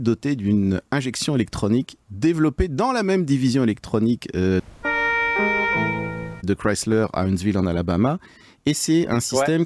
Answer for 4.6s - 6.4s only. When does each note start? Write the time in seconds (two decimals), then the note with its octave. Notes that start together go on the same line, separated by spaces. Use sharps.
4.85 D4 A#4
5.36 G#3 G4
5.73 A2 E3 B4